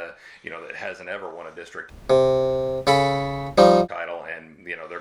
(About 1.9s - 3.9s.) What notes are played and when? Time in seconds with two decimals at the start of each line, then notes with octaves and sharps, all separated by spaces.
2.10 C3
2.87 C#3 A4 B5
3.58 F3 G3 D#4